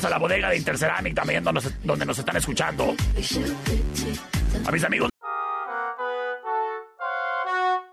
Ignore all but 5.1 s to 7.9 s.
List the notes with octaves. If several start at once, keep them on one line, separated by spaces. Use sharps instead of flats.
G4 G#4 A#4 F5 D#6
A#3 C4 B4 F#5
B3 G#4 B4
F#4 A4
C5 C#5 F5 F#5 C6
F#4